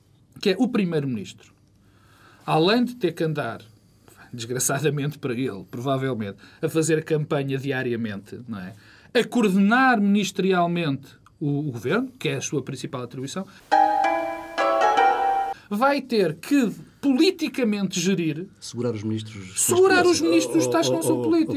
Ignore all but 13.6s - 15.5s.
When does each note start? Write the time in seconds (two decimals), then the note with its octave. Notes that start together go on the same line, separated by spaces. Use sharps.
13.72 D#4 G5 G#5
14.04 E4
14.58 E4 G4 C#5 E5
14.81 F#4 A4 G#5
14.97 F#4 A#4 B4 G5